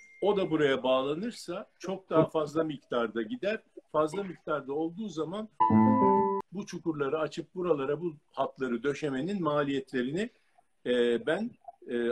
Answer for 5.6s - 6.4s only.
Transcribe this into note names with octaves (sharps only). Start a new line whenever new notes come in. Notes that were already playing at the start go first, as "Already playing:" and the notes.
Already playing: A5 B5
A2
C4
G3
G3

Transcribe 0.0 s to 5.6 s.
o da buraya bağlanırsa çok daha fazla miktarda gider. Fazla miktarda olduğu zaman